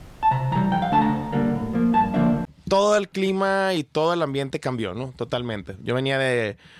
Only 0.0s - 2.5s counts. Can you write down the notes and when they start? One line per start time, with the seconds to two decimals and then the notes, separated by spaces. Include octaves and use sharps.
0.23 A5
0.31 C3 A#5
0.51 E3 A#5
0.55 G3
0.71 F2 G5
0.82 F5
0.92 D3 A3 D4 A5
1.02 A#5
1.13 D2
1.32 D3 G3 A#3 D4
1.54 A2
1.73 F3 A#3
1.93 G2 A5
2.14 D3 F3 A#3 D4 E5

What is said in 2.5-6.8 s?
todo el clima y todo el ambiente cambió, ¿no? Totalmente. Yo venía de,